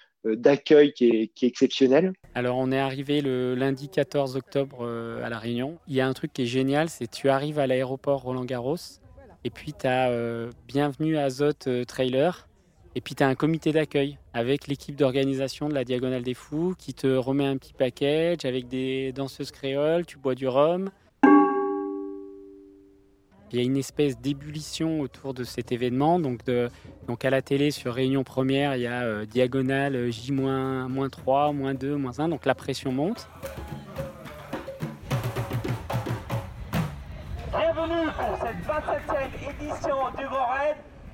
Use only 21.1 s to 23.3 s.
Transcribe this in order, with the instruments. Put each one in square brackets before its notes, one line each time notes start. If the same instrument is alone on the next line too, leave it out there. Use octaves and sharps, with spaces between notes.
[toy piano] D4 G4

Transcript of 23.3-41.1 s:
Il y a une espèce d'ébullition autour de cet événement. Donc, de, donc à la télé, sur Réunion Première, il y a euh, Diagonale J-3, moins 2, moins 1. Donc la pression monte. Bienvenue pour cette 27e édition du Grand Raid